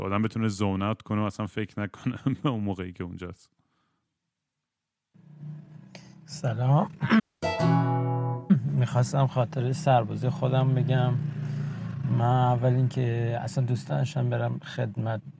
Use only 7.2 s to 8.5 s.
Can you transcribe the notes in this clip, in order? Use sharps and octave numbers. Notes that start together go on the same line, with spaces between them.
A#4 E5 A5
B2 E3 C#4 F#4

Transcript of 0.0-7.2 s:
آدم بتونه zone out کنه و اصلا فکر نکنه اون موقعی که اونجاست. سلام.